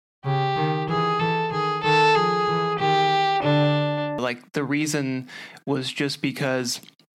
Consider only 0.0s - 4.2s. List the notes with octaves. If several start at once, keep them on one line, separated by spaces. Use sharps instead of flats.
C#3 G4
D#3
E3 G#4
E3 A4
D#3 G#4
D#3 A4
F3 G#4
E3
D#3 G4
D3 D4